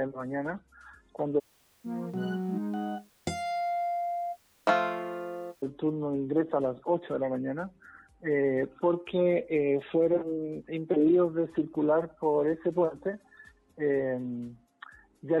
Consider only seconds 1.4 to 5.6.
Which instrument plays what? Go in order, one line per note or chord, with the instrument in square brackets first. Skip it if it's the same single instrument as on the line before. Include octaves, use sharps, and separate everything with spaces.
[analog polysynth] F3 A#3
[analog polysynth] B2 G#3 F#6 [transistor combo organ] F#3
[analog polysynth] G#3 D#4
[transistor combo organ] F#5
[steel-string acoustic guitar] F5
[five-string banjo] F3 A3 F4